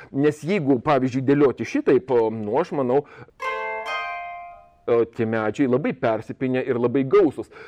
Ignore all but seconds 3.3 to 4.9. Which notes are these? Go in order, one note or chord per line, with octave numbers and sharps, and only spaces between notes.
A3 C5 C#5
D#5 F5 G5 C6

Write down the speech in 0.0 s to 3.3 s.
Nes jeigu, pavyzdžiui, dėlioti šitaip, nu aš manau,